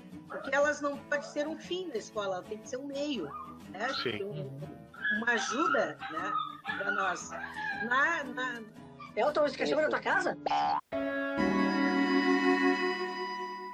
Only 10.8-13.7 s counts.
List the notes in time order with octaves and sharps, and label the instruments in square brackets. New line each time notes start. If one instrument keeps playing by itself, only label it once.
[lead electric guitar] C#4 [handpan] E5
[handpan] G3 A#3 D#4 [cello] F#4 [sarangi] B5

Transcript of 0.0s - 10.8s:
porque elas não podem ser um fim da escola, tem que ser um meio, né? Um, uma ajuda né, para nós. Na, na, Elton, você quer chegar na tua casa?